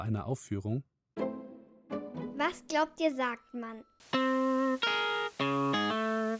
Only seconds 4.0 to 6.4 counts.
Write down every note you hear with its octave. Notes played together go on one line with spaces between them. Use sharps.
C4
G#4 A#4
C#3
G#2 G#4
A3